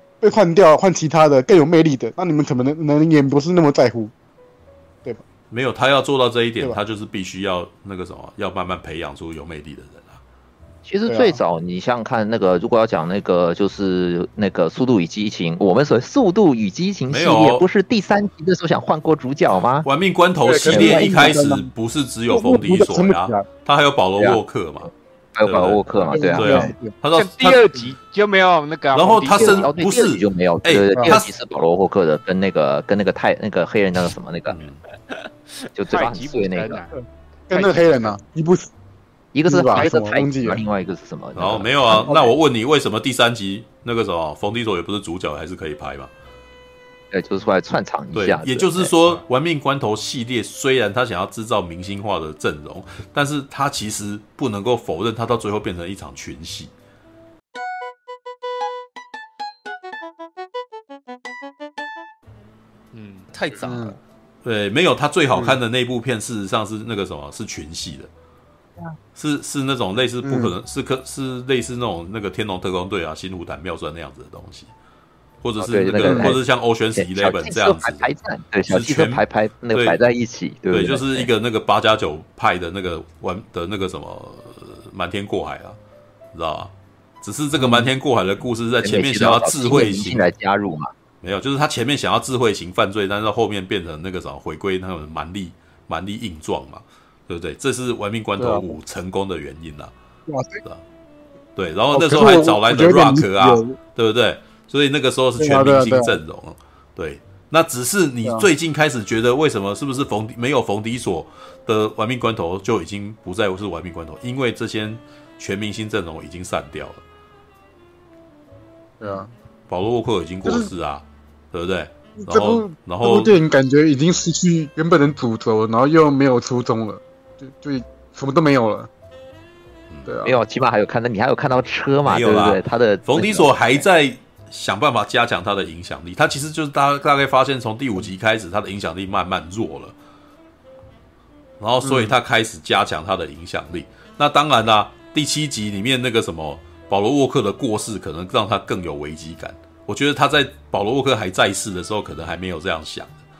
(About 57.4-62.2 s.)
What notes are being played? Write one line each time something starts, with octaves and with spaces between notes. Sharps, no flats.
B4 F#5
B4
B4
B4
B4
G#5
B5
A5
G#5
G#4 F#5
F#4
A5
E4
E4
F#4
B4
A4
C#4
B3
B3 B5
C#4
D4
D4 A5
E4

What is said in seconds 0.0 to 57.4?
被换掉换其他的更有魅力的，那你们可能能也不是那么在乎？没有，他要做到这一点，他就是必须要那个什么，要慢慢培养出有魅力的人啊。其实最早，你像看那个，如果要讲那个，就是那个《速度与激情》，我们所谓《速度与激情》系列，不是第三集的时候想换过主角吗？玩命关头系列一开始不是只有冯迪索呀，他还有保罗沃克嘛，还有保罗沃克嘛，对啊，对啊。他说第二集就没有那个，然后他是不是就没有？哎，第二集是保罗沃克的，跟那个跟那个泰那个黑人叫做什么那个，就嘴巴很碎那个。跟那个黑人呢？一部一个是白色太子，另外一个是什么？然后没有啊？那我问你，为什么第三集那个什么冯迪索也不是主角，还是可以拍嘛？对，就是出来串场一下。也就是说，玩命关头系列虽然他想要制造明星化的阵容，但是他其实不能够否认，他到最后变成一场群戏。